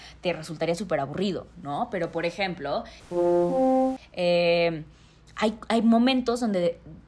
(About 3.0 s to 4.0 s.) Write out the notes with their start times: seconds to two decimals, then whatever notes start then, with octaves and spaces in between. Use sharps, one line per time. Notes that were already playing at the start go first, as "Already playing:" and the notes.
3.12 F3
3.50 C4